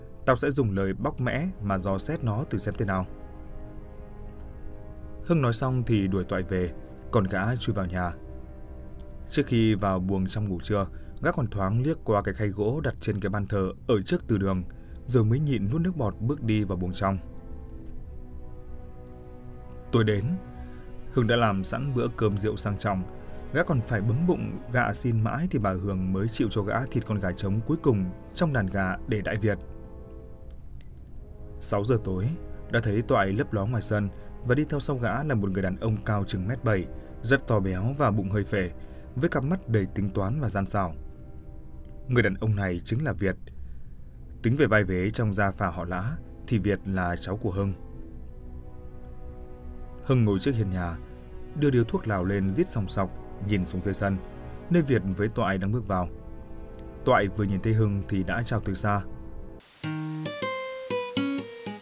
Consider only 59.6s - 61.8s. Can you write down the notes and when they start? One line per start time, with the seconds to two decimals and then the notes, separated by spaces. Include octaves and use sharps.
59.83 D#3
60.25 D5
60.42 C5
60.90 B4
61.17 C#4
61.38 A#4
61.66 G#3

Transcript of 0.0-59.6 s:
Tao sẽ dùng lời bóc mẽ mà dò xét nó từ xem thế nào. Hưng nói xong thì đuổi toại về Còn gã chui vào nhà. Trước khi vào buồng trong ngủ trưa Gã còn thoáng liếc qua cái khay gỗ đặt trên cái bàn thờ ở trước từ đường Rồi mới nhịn nuốt nước bọt bước đi vào buồng trong. Tôi đến Hưng đã làm sẵn bữa cơm rượu sang trọng Gã còn phải bấm bụng gạ xin mãi thì bà Hường mới chịu cho gã thịt con gà trống cuối cùng trong đàn gà để đại Việt. 6 giờ tối, đã thấy Toại lấp ló ngoài sân và đi theo sau gã là một người đàn ông cao chừng mét bảy, rất to béo và bụng hơi phệ, với cặp mắt đầy tính toán và gian xảo. Người đàn ông này chính là Việt. Tính về vai vế trong gia phả họ lã thì Việt là cháu của Hưng. Hưng ngồi trước hiên nhà, đưa điếu thuốc lào lên rít sòng sọc nhìn xuống dưới sân, nơi Việt với Toại đang bước vào. Toại vừa nhìn thấy Hưng thì đã chào từ xa.